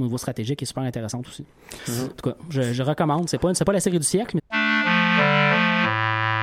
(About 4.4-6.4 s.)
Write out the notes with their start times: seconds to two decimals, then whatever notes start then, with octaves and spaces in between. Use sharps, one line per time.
4.52 A3 D4
4.84 F3 A3
5.17 D3 G3
5.50 F3 A3
5.83 A2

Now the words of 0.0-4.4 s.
au niveau stratégique qui est super intéressante aussi. En tout cas, je, je recommande, c'est pas c'est pas la série du siècle mais